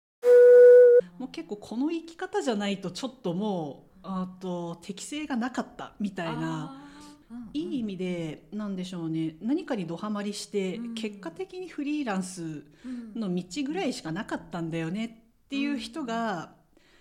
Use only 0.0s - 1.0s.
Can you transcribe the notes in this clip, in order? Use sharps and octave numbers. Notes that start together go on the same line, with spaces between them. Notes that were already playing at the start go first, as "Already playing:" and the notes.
B4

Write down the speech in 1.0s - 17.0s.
もう結構この生き方じゃないとちょっともうあと適性がなかったみたいないい意味でなんでしょうね。何かにドハマりしてうん。結果的にフリーランスうん。の道ぐらいしかなかったんだよねっていう人が